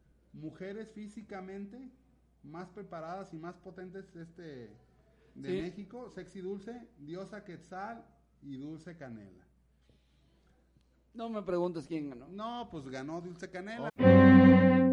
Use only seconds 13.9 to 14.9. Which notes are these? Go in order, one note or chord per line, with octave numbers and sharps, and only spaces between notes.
G2 F#3 C4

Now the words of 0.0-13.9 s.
mujeres físicamente más preparadas y más potentes este de Sí. México, Sexy Dulce, Diosa Quetzal y Dulce Canela. No me preguntes quién ganó. No, pues ganó Dulce Canela.